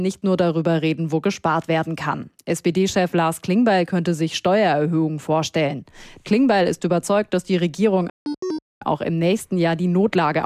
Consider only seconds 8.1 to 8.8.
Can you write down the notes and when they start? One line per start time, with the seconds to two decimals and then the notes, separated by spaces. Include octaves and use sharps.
8.26 D4
8.42 F#4
8.50 D#4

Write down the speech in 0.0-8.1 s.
nicht nur darüber reden, wo gespart werden kann. SPD-Chef Lars Klingbeil könnte sich Steuererhöhungen vorstellen. Klingbeil ist überzeugt, dass die Regierung